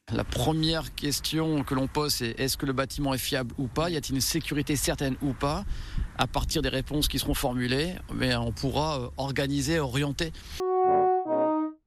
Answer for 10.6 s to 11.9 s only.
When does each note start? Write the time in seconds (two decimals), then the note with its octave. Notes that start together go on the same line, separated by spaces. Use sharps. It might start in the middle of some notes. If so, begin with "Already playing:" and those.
Already playing: F#4
10.85 F#2 D3 G3 A#3
11.27 B2 G#3 C#4 D#4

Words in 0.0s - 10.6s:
La première question que l'on pose, c'est est-ce que le bâtiment est fiable ou pas? Y a-t-il une sécurité certaine ou pas? À partir des réponses qui seront formulées, mais on pourra euh, organiser, orienter